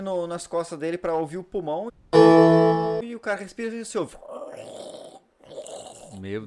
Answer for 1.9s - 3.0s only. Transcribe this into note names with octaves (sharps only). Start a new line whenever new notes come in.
E3 A3